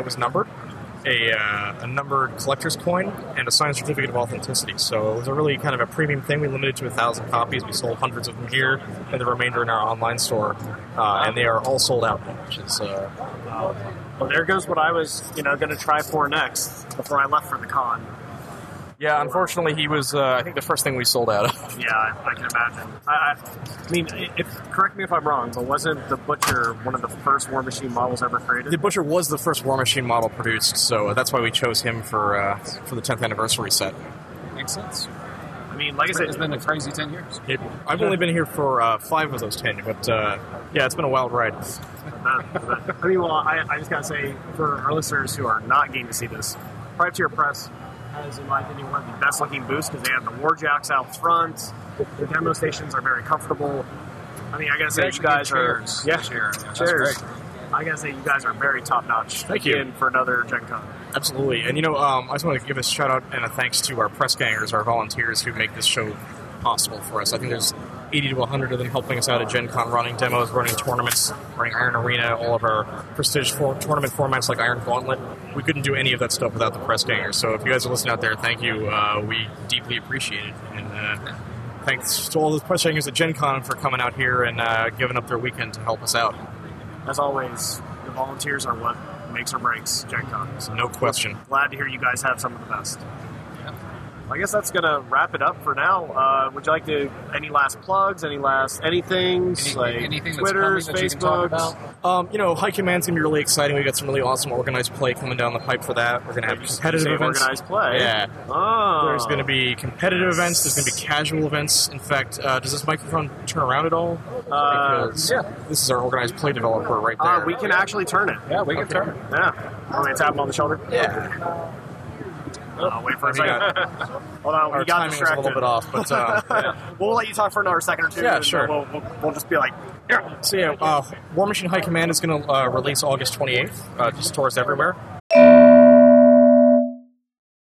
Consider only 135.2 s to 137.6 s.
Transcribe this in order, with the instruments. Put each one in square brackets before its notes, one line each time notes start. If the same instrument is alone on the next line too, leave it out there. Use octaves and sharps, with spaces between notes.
[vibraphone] B3 D5 E5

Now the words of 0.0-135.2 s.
was numbered, a, uh, a numbered collector's coin, and a signed certificate of authenticity. So it was a really kind of a premium thing. We limited to a thousand copies. We sold hundreds of them here, and the remainder in our online store. Uh, and they are all sold out, which is uh, Well, there goes what I was, you know, going to try for next before I left for the con. yeah. Unfortunately, he was uh, I think the first thing we sold out of. Yeah, I, I can imagine. I, I, I mean, if, correct me if I'm wrong, but wasn't the Butcher one of the first War Machine models ever created? The Butcher was the first Warmachine model produced, so that's why we chose him for uh, for the 10th anniversary set. Makes sense. I mean, like I said, it's been a crazy 10 years. It, I've only been here for uh, five of those ten, but uh, yeah, it's been a wild ride. I mean, well, I, I just gotta say, for our listeners who are not getting to see this, Privateer Press has, in my opinion, one of the best looking booths because they have the Warjacks out front. The demo stations are very comfortable. I mean, I gotta say, you guys give are chairs yeah, this year. Yeah, that's chairs. I gotta say, you guys are very top notch. Thank you. Again, for another Gen Con. Absolutely, and you know, um, I just want to give a shout out and a thanks to our press gangers, our volunteers who make this show possible for us. I think there's 80 to 100 of them helping us out at Gen Con, running demos, running tournaments, running Iron Arena, all of our prestige for- tournament formats like Iron Gauntlet. We couldn't do any of that stuff without the press gangers. So if you guys are listening out there, thank you. Uh, we deeply appreciate it. And uh, thanks to all the press gangers at Gen Con for coming out here and uh, giving up their weekend to help us out. As always, the volunteers are what makes or breaks Gen Con. So No question. glad to hear you guys have some of the best. I guess that's gonna wrap it up for now. Uh, would you like to any last plugs, any last anything, Any- like anything that's Twitters, coming that you can talk Facebooks? about? Um, you know, High Command's gonna be really exciting. We got some really awesome organized play coming down the pipe for that. We're gonna have You competitive say events. organized play. Yeah. Oh. There's going to be competitive events. There's going to be casual events. In fact, uh, does this microphone turn around at all? Uh, Because yeah. This is our organized play developer right there. Uh, we can actually turn it. Yeah, we can turn it. Yeah. Want me to tap him on the shoulder? yeah. I'll wait for a second. got- Hold on, our we got was a little bit off, but uh, We'll let you talk for another second or two. Yeah, sure. We'll, we'll, we'll just be like, yeah. so yeah, uh, Warmachine High Command is going to uh, release August 28th uh, to stores everywhere.